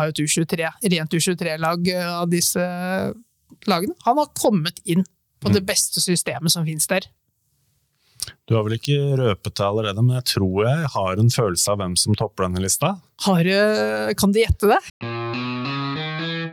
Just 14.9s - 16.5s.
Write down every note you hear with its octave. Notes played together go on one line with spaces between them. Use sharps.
A#2
B2
C#3
D#3
E3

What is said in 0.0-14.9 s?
har et U23, rent U23-lag av disse lagene. Han har kommet inn på det beste systemet som finnes der. Du har vel ikke røpet det allerede, men jeg tror jeg har en følelse av hvem som topper denne lista. Har, kan du gjette det?